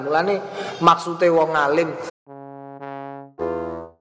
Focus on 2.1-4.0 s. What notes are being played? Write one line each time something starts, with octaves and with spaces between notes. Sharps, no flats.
C#3
C#3
E2 F4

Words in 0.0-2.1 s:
Mulane maksude wong ngalim